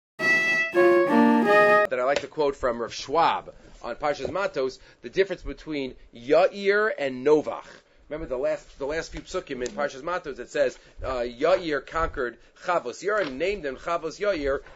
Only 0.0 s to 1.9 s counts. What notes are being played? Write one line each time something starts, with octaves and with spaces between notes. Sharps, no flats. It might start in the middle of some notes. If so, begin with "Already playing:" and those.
E5
F4 C#5
A#3 D4
G#4 D#5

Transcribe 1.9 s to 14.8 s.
that I like to quote from Rav Schwab on Parshas Matos, the difference between Yair and Novach. Remember the last the last few psukim in Parshas Matos it says uh, Yair conquered Chavos Yair named them Chavos Yair.